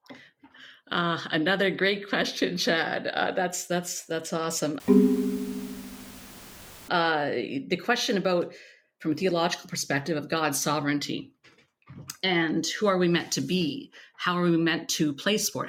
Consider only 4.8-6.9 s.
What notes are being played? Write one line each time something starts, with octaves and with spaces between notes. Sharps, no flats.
G3 B3 C4 G4 G#4